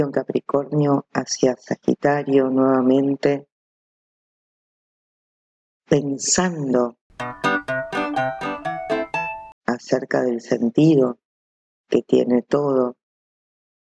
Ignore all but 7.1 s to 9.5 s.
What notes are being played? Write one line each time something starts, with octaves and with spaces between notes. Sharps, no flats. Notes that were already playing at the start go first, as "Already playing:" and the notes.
B2
G3 B3 D4
C3
G3 B3 D4
C3 G5
G3 B3 D4
E3 F#5
A3 C4 E4
E3 A5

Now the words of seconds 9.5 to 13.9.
acerca del sentido que tiene todo,